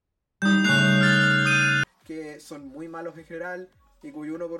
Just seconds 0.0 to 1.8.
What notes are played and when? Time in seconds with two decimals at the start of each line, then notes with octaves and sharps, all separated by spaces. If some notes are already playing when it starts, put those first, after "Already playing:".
0.42 G3 D#4 D#6 G6
0.64 C#3 A3 F#6 C7 F7
1.01 F6 A6
1.45 D#6 G6 D#7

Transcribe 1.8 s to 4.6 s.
que son muy malos en general y cuyo